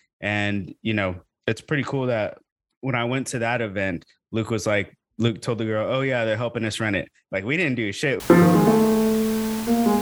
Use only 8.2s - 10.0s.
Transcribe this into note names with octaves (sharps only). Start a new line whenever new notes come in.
F3
D#3
G#3
A3
A#3
G#3